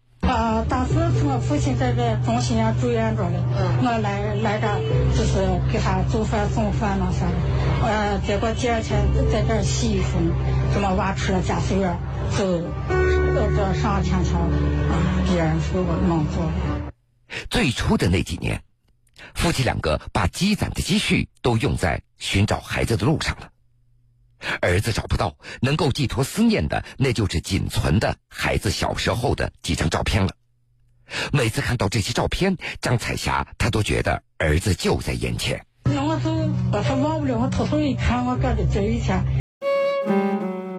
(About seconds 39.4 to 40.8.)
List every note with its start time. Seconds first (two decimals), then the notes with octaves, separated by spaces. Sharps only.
39.64 C#5
40.04 G3 G#3
40.42 F#3